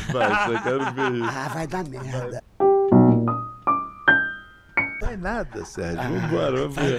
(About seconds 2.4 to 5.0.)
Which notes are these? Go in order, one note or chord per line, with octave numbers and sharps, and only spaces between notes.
G4
B1
A#2
D#6
D6
G6
C#7